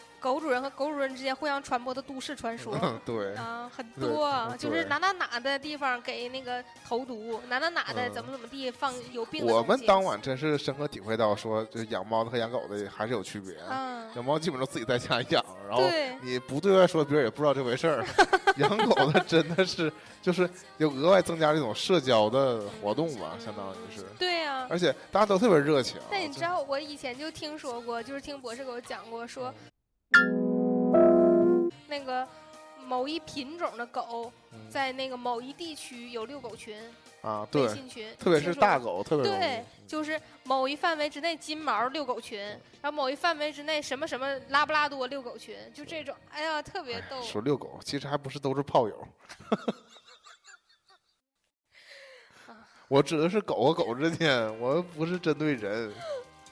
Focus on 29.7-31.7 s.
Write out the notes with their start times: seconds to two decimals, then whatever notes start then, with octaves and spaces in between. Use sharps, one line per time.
30.14 F#3 G#3 B3 F6 G#6 A6
30.93 F4 D#5 E5